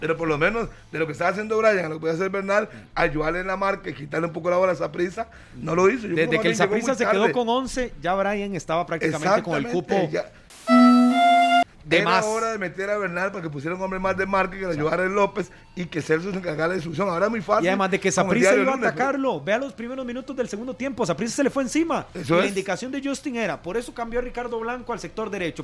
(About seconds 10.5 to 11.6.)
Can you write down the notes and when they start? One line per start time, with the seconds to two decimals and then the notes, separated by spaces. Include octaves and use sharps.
10.68 B3 E5
11.11 C4 F5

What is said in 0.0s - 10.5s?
Pero por lo menos de lo que estaba haciendo Brian, a lo que puede hacer Bernal, ayudarle en la marca y quitarle un poco la bola a esa prisa, no lo hizo. Yo Desde que el muy se quedó con 11, ya Brian estaba prácticamente con el cupo ya.